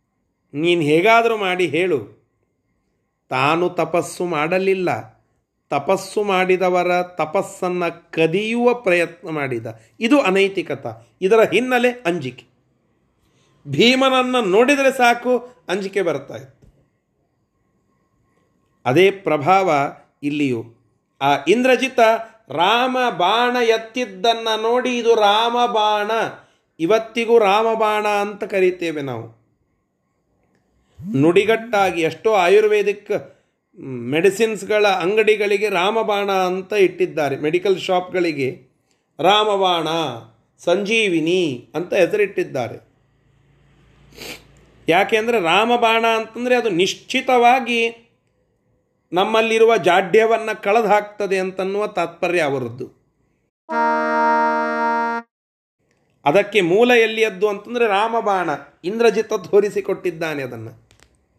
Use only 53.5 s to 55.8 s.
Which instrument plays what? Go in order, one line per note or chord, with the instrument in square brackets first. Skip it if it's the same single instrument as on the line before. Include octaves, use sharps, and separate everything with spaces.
[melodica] A#3 [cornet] D#4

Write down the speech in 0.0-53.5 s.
ನೀನು ಹೇಗಾದರೂ ಮಾಡಿ ಹೇಳು. ತಾನು ತಪಸ್ಸು ಮಾಡಲಿಲ್ಲ. ತಪಸ್ಸು ಮಾಡಿದವರ ತಪಸ್ಸನ್ನು ಕದಿಯುವ ಪ್ರಯತ್ನ ಮಾಡಿದ. ಇದು ಅನೈತಿಕತ. ಇದರ ಹಿನ್ನೆಲೆ ಅಂಜಿಕೆ. ಭೀಮನನ್ನು ನೋಡಿದರೆ ಸಾಕು, ಅಂಜಿಕೆ ಬರ್ತಾ ಇತ್ತು. ಅದೇ ಪ್ರಭಾವ ಇಲ್ಲಿಯೂ. ಆ ಇಂದ್ರಜಿತ ರಾಮ ಬಾಣ ಎತ್ತಿದ್ದನ್ನು ನೋಡಿ ಇದು ರಾಮ ಬಾಣ. ಇವತ್ತಿಗೂ ರಾಮಬಾಣ ಅಂತ ಕರೀತೇವೆ ನಾವು. ನುಡಿಗಟ್ಟಾಗಿ ಎಷ್ಟೋ ಆಯುರ್ವೇದಿಕ್ ಮೆಡಿಸಿನ್ಸ್ಗಳ ಅಂಗಡಿಗಳಿಗೆ ರಾಮಬಾಣ ಅಂತ ಇಟ್ಟಿದ್ದಾರೆ. ಮೆಡಿಕಲ್ ಶಾಪ್ಗಳಿಗೆ ರಾಮಬಾಣ, ಸಂಜೀವಿನಿ ಅಂತ ಹೆಸರಿಟ್ಟಿದ್ದಾರೆ. ಯಾಕೆಂದರೆ ರಾಮಬಾಣ ಅಂತಂದರೆ ಅದು ನಿಶ್ಚಿತವಾಗಿ ನಮ್ಮಲ್ಲಿರುವ ಜಾಡ್ಯವನ್ನು ಕಳೆದು ಹಾಕ್ತದೆ ಅಂತನ್ನುವ ತಾತ್ಪರ್ಯ ಅವರದ್ದು.